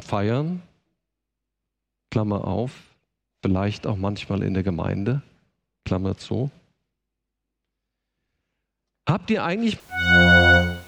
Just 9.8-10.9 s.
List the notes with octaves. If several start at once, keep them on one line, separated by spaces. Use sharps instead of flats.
F2 F#5